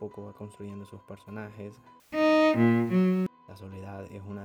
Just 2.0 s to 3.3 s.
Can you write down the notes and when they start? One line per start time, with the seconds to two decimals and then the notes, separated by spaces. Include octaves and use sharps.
2.14 D#4
2.57 A#2
2.90 F#3